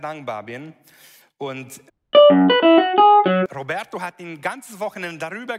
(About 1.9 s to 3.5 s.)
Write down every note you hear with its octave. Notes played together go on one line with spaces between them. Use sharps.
D5
F#2
B4
E4
F#4
G#4
F#3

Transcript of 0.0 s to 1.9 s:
dankbar bin. Und